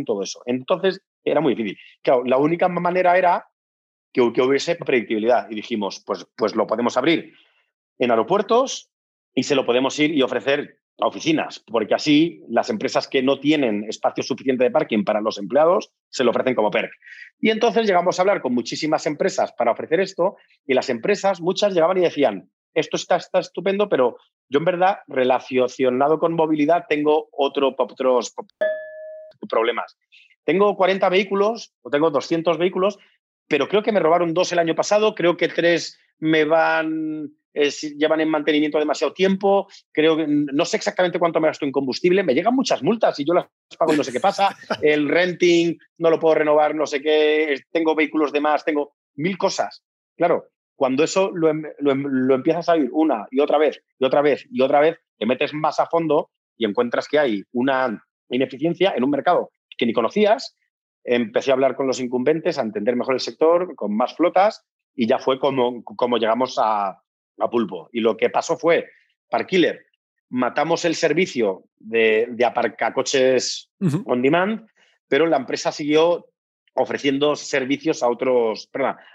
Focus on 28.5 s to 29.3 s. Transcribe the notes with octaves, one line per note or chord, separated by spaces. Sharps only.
D#5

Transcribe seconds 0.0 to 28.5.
todo eso. Entonces era muy difícil. Claro, la única manera era que, que hubiese predictibilidad y dijimos, pues, pues lo podemos abrir en aeropuertos y se lo podemos ir y ofrecer a oficinas, porque así las empresas que no tienen espacio suficiente de parking para los empleados se lo ofrecen como perk. Y entonces llegamos a hablar con muchísimas empresas para ofrecer esto y las empresas, muchas llegaban y decían, esto está, está estupendo, pero yo en verdad relacionado con movilidad tengo otro, otros